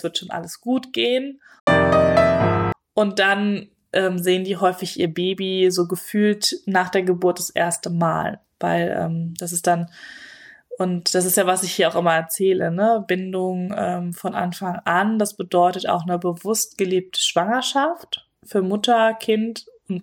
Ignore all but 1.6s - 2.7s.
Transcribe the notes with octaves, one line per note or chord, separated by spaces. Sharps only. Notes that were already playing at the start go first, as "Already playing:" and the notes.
F2 C3 D#3 D5
D#5
E5
G#1 G#2 F3